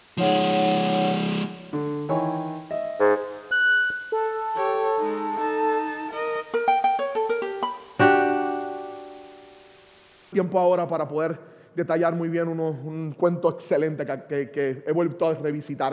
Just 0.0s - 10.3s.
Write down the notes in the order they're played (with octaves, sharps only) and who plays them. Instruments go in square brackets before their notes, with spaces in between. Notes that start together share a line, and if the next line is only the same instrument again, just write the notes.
[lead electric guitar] F3 G#3 [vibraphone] D#4 C#5 F#5
[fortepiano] D3
D#3 E3 C#5
D#5 E5
[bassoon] G#2
[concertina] F#6
[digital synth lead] A4
[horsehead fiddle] G4 C#5
G#3 D#4
D#4 A5
A#4 D#5
[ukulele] A#4
G5
G5
C#5
A4
A#4
G4
B5
[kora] D4 F#4 G4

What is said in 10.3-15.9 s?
tiempo ahora para poder detallar muy bien un cuento excelente que, que, he vuelto a revisitar